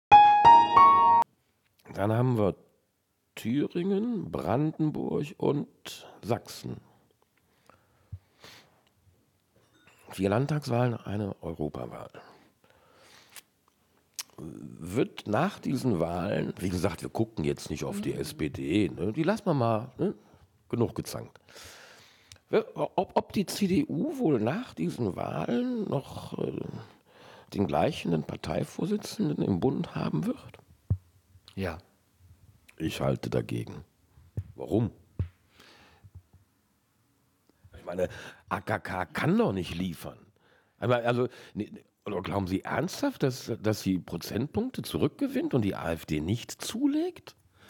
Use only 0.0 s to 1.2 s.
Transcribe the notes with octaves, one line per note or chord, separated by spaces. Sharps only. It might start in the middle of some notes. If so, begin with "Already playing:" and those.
G#5
A#5
C#6